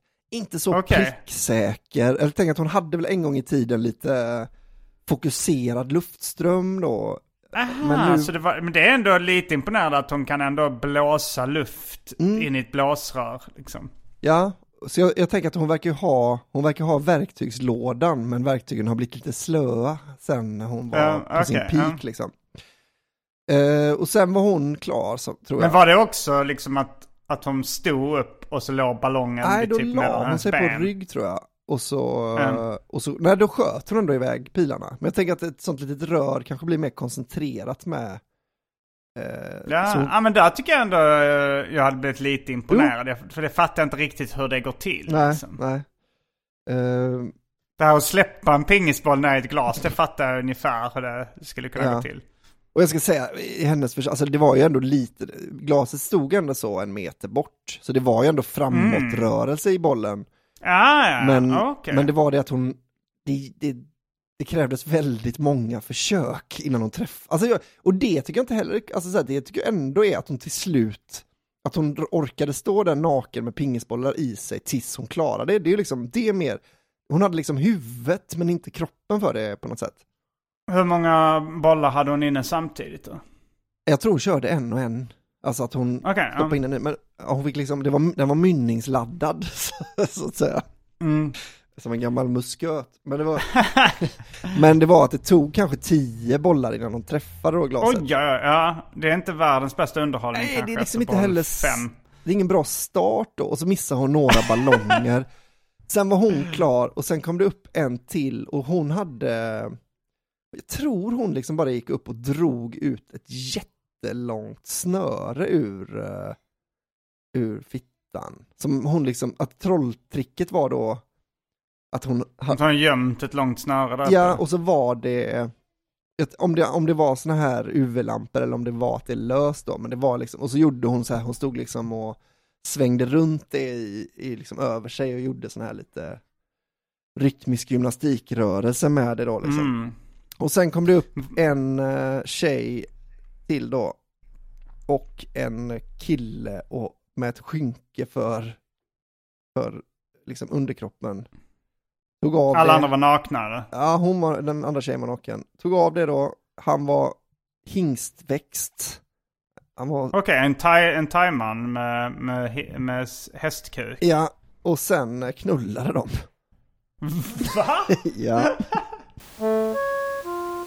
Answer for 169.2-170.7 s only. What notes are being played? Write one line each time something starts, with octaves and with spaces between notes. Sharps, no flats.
A3
C#5
F4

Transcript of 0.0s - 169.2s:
Inte så Okej. pricksäker. Jag tänker att hon hade väl en gång i tiden lite fokuserad luftström då. Aha, men nu- så det, var, men det är ändå lite imponerande att hon kan ändå blåsa luft Mm. in i ett blåsrör. Liksom. Ja, så jag, jag tänker att hon verkar ha, hon verkar ha verktygslådan, men verktygen har blivit lite slöa sen när hon var Ja, på sin peak ja. liksom. Eh, och sen var hon klar, så, tror jag. Men var det också liksom att, att hon stod upp och så låg ballongen Nej, då typ la hon sig på ben? rygg tror jag. Och så, Mm. och så, nej då sköt hon ändå iväg pilarna. Men jag tänker att ett sånt litet rör kanske blir mer koncentrerat med. Eh, Ja, så, ja, men där tycker jag ändå eh, jag hade blivit lite imponerad. Jag- För det fattar jag inte riktigt hur det går till. nej, Liksom. nej. Eh, Det här att släppa en pingisboll ner i ett glas, det fattar jag ungefär hur det skulle kunna Ja. gå till. och jag ska säga, i hennes försök, alltså det var ju ändå lite, glaset stod ändå så en meter bort. Så det var ju ändå framåtrörelse i bollen. Ah, ja, Men, okej. men det var det att hon, det, det, det krävdes väldigt många försök innan hon träffade. Alltså jag, och det tycker jag inte heller, alltså så här, det tycker jag ändå är att hon till slut Att hon orkade stå där naken med pingisbollar i sig tills hon klarade det. Det är liksom, det är mer, hon hade liksom huvudet men inte kroppen för det på något sätt. Hur många bollar hade hon inne samtidigt då? Jag tror hon körde en och en. Alltså att hon Okej, stoppade ja. in den i, men hon fick liksom, det var, den var mynningsladdad så att säga. Mm. Som en gammal musköt. Men det var, men det var att det tog kanske tio bollar innan hon träffade då glaset. Oj, ja, ja. Det är inte världens bästa underhållning Nej, kanske. det är liksom inte heller, Fem. det är ingen bra start då, och så missar hon några ballonger. Sen var hon klar och sen kom det upp en till och hon hade, jag tror hon liksom bara gick upp och drog ut ett jättelångt snöre ur, eh, ur fittan. Som hon liksom, att trolltricket var då att hon Att hon gömt ett långt snöre där Ja, och så var det, om det, om det var såna här UV-lampor eller om det var att det löst då, men det var liksom, och så gjorde hon så här, hon stod liksom och svängde runt det i, i liksom över sig och gjorde sån här lite rytmisk gymnastikrörelse med det då liksom. Mm. Och sen kom det upp en uh, tjej till då, och en kille och med ett skynke för, för liksom underkroppen. Tog av Alla det. andra var nakna? Ja, hon var, den andra tjejen var naken. Tog av det då, han var hingstväxt. Han var, Okej, en, thai, en thaiman med, med, med hästkuk. ja, och sen knullade de. Va? ja,